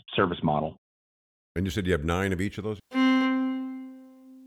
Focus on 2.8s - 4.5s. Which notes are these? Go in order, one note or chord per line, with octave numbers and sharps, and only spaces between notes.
C4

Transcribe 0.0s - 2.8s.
service model. And you said you have nine of each of those.